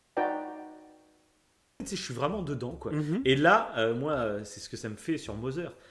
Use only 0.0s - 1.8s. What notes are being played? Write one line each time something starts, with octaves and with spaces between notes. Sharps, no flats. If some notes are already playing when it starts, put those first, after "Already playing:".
D#4 F#4 B4 D5 G5 A#5